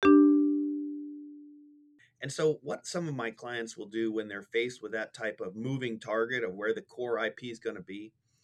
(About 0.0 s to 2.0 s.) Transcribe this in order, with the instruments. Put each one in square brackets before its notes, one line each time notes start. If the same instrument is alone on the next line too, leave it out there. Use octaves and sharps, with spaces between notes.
[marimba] D4 G4